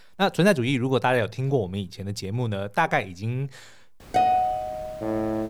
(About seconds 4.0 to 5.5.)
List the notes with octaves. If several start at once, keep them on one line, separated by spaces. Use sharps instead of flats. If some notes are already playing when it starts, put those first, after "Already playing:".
D#5 F#5
A2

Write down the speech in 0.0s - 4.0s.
那存在主义，如果大家有听过我们以前的节目呢，大概已经。